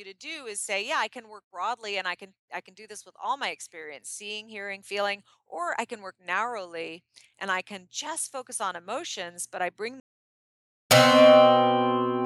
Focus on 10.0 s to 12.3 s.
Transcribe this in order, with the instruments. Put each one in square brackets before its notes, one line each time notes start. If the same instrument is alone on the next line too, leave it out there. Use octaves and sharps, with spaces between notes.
[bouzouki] B2 C4